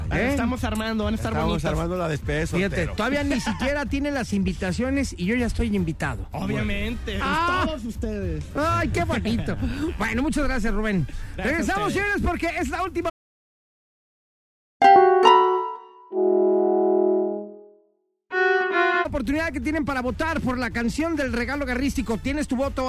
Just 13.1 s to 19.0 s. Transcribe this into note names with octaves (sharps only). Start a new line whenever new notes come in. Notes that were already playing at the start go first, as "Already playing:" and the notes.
G4 F5 G5
F#4
A4 A#5 B5
G#3 E4 F#4
F#4 G4
F4 F#4